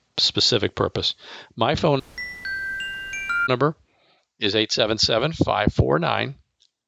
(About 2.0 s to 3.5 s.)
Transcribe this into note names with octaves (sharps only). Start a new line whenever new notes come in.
B6
G6
F7
D7
F6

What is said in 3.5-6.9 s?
number is 877 549